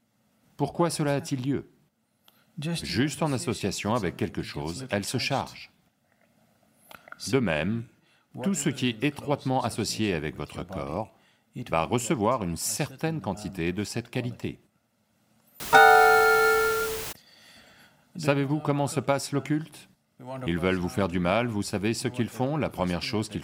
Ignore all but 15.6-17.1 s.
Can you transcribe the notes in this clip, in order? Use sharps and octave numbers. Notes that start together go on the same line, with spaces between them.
A4 D#5 F#5 G5 A#5 F6